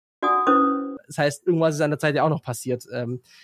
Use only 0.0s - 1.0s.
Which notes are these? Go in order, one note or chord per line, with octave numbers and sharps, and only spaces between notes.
F#4 D5 F#5 G#5 D#6
C#4 E4 B4 C5 D6 D#6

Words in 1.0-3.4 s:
Das heißt, irgendwas ist an der Zeit ja auch noch passiert, ähm,